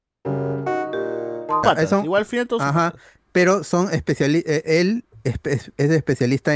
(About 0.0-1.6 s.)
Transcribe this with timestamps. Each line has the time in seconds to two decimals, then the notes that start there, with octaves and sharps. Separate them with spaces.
0.25 F#2 C#3 G3
0.66 D#4 F#4
0.93 A#2 G4
1.49 D#3 A5 C6 D#6